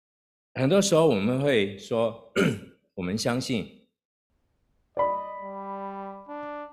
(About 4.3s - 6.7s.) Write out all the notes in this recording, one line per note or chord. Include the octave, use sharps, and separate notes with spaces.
D5 D#5 B5
G3
D4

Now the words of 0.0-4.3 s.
很多时候我们会说，我们相信